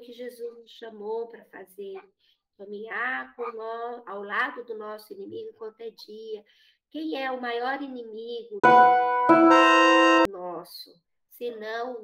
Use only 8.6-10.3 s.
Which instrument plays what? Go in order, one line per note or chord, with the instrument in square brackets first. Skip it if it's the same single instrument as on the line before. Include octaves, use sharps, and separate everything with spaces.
[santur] B4 F#5
E4
[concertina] C5 A#5